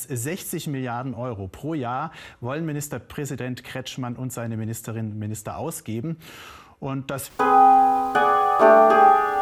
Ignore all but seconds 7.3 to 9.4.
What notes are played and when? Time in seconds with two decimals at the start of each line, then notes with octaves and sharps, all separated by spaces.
7.39 C4 G#4 B4
8.15 G#4 D5 F#5 G#5
8.59 G3 A3 D4 G4
8.90 G4 G#4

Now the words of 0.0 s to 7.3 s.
60 Milliarden Euro pro Jahr wollen Ministerpräsident Kretschmann und seine Ministerinnen und Minister ausgeben. Und das